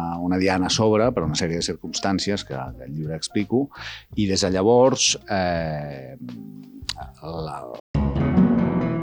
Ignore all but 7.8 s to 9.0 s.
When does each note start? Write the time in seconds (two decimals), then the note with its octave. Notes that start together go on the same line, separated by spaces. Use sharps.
7.94 C#2
8.15 E2 C#3
8.37 F#3 A#3 B3
8.58 F1 B2 E3
8.81 E3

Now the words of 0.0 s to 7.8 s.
una diana a sobre per una sèrie de circumstàncies que, que el llibre explico, i des de llavors, eh, la,